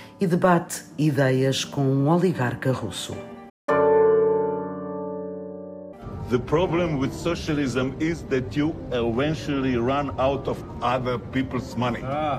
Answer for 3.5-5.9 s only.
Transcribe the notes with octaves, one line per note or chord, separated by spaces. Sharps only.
F#2 D3 D5 C6